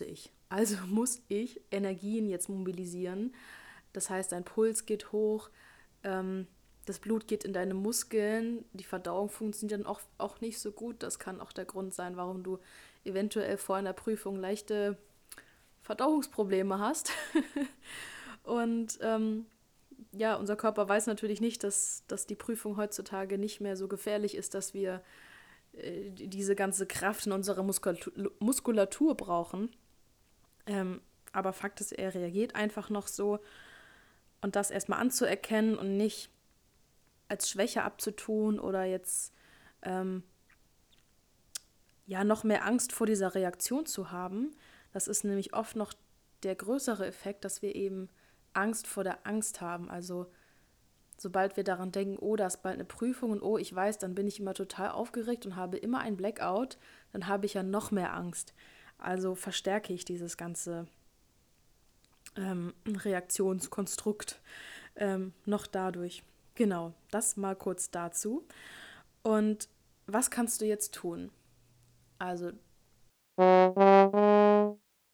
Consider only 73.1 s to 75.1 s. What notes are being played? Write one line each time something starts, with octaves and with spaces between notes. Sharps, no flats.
F#3
G3
G#3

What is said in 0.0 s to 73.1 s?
ich, also muss ich Energien jetzt mobilisieren das heißt, dein Puls geht hoch, ähm, das Blut geht in deine Muskeln, die Verdauung funktioniert dann auch, auch nicht so gut. Das kann auch der Grund sein, warum du eventuell vor einer Prüfung leichte Verdauungsprobleme hast. Und ähm, ja, unser Körper weiß natürlich nicht, dass, dass die Prüfung heutzutage nicht mehr so gefährlich ist, dass wir äh, diese ganze Kraft in unserer Muskulatur, Muskulatur brauchen. Ähm, aber Fakt ist, er reagiert einfach noch so und das erstmal anzuerkennen und nicht als Schwäche abzutun oder jetzt ähm, ja noch mehr Angst vor dieser Reaktion zu haben. Das ist nämlich oft noch der größere Effekt, dass wir eben Angst vor der Angst haben. Also sobald wir daran denken, oh, da ist bald eine Prüfung und oh, ich weiß, dann bin ich immer total aufgeregt und habe immer ein Blackout, dann habe ich ja noch mehr Angst. Also verstärke ich dieses ganze ähm, Reaktionskonstrukt ähm, noch dadurch. Genau, das mal kurz dazu. Und was kannst du jetzt tun? Also,